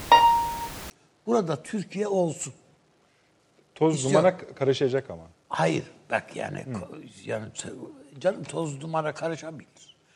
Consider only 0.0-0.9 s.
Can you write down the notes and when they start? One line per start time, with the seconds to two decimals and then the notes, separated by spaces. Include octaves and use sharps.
0.12 A#5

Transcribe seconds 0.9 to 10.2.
Burada Türkiye olsun. Toz İstiyor. dumana karışacak ama. Hayır bak yani ko- yani canım toz dumana karışabilir.